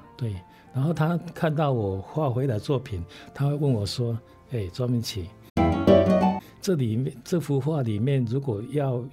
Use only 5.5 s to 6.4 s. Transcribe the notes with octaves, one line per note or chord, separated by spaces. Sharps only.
E2 E4 F5 G5
C#4
E4 G4 C#5 D5 E5
F#3 D#5
F#5 A5